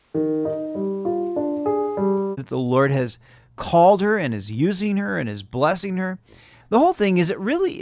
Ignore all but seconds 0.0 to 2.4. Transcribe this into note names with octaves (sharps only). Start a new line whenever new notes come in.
D#3
D#4
G3
F4
D4
G#4
G3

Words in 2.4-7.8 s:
that the Lord has called her and is using her and is blessing her. The whole thing is, it really